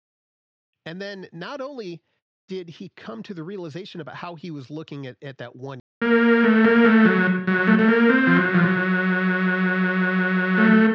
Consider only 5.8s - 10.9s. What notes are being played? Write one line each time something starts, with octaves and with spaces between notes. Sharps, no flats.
A#3
A3
A#3
A3
F#3
F#3
A3
A3
A#3
C4
F3
F#3
F3
F#3
A3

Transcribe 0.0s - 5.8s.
And then not only did he come to the realization about how he was looking at, at that one